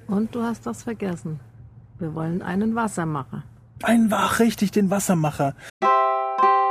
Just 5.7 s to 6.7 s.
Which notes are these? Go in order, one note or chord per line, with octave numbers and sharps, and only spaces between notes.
G4 C5 E5
G4 C5